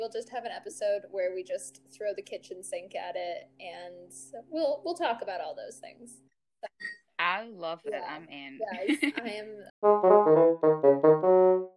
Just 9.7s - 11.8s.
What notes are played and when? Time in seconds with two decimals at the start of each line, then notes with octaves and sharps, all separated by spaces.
9.84 G#3
10.03 F#3
10.10 G#3
10.26 D#3
10.36 E3
10.63 D#3
10.83 C#3
11.04 D#3
11.23 F#3